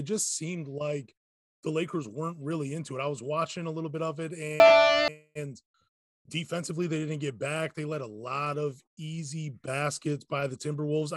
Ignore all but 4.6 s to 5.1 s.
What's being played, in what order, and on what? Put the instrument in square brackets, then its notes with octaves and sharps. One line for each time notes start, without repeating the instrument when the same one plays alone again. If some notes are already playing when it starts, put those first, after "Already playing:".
Already playing: [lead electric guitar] D4 [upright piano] E5